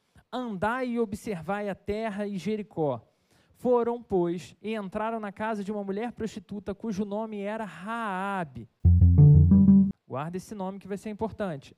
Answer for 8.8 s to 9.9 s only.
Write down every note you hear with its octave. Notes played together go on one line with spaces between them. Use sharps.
F2
F2
D3
F2
G3
G3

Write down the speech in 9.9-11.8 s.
Guarda esse nome que vai ser importante.